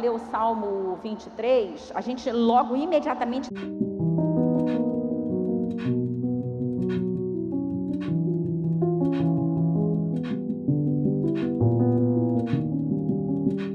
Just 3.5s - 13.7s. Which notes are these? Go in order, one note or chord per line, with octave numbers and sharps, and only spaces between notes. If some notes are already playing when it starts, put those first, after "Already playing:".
Already playing: G3
D#4
G3
E3
D#4
B3
D#4
A#3
A#3
D#4
F#3
A#3
F#3
B2
B2
B3
B2
B2
F#3
F#3
F#3
E4
C#4
F#3
D4
E3
F4
E3
E3
F4
C#4
E3
E3
E3
G#3
G#3
B3
G3
G3
D3
B3
G3
E4
B3
A#2
B3
B3
E4
A#3
D#3
C#4
G3
G3
C#4
G3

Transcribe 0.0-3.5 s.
ler o Salmo 23, a gente logo imediatamente